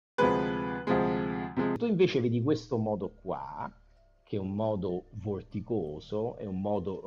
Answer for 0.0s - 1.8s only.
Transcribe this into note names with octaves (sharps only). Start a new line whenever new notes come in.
D2 C3 F3 G#3 B4
D2 C3 F3 G#3
C3 F3 G#3